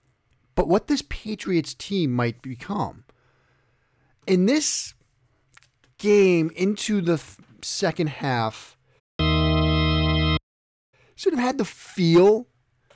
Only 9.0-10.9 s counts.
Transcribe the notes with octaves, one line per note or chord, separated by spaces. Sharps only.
D#2 D#3 E5 C6 D#6